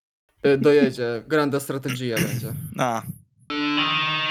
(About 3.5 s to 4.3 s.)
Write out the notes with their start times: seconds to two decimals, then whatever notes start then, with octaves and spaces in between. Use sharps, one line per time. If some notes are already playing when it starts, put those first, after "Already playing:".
Already playing: D3
3.77 D#3